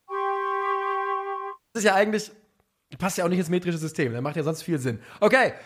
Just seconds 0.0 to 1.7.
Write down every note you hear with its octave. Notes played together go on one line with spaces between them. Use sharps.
G4 G5 C6 C#6